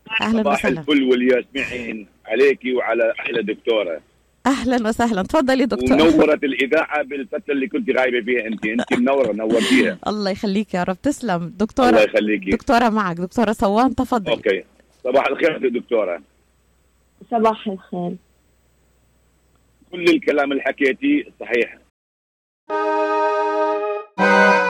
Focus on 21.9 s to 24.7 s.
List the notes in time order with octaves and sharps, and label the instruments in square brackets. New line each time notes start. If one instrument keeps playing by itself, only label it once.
[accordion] D#4 [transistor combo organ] G#4 D#5
[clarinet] F#3 [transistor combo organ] G3 G5 B5 [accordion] D#4 C5 F#5 [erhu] B4